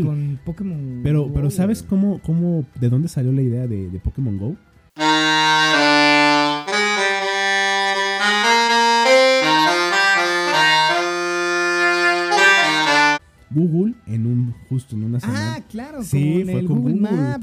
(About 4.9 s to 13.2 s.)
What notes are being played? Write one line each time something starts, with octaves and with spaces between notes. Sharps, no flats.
D#3 D#4
D3 D4
G3
G#3
G3
G3
G3
G#3
A#3
A#3
C4
D#3 D#4
D#4
F3 F4
G3 G4
F3 F4
D4
D#3 D#4
F3 F4
G#4
G3 G4
F4
D#3 D#4
D#4
D3 D4